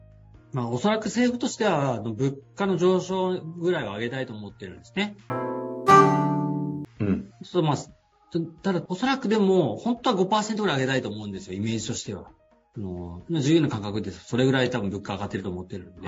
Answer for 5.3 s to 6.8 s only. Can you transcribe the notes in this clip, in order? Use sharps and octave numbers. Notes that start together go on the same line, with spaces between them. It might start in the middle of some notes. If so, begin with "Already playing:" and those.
Already playing: B2 A3 C4 E4
F#2 D3 A3 D4 G4